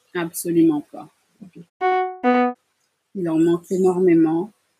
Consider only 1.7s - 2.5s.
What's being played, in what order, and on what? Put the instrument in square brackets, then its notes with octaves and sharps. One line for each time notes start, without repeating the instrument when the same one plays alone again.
[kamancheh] F#4
B3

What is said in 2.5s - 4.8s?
Il en manque énormément